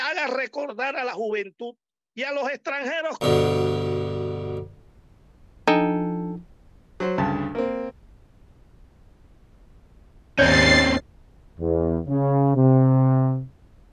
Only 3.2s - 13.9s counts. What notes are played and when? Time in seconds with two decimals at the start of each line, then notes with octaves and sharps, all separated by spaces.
3.21 D2 G2 B2 D3
5.68 F3 D4 D#4 A4 G5 G#5
7.00 F#3 C5
7.18 D2 G2 C#3 A5
7.55 A#3 C4
10.39 D#2 G#2 C4 C#4 C#5 D5 A6 C7
11.60 E2
12.07 C#3
12.56 C3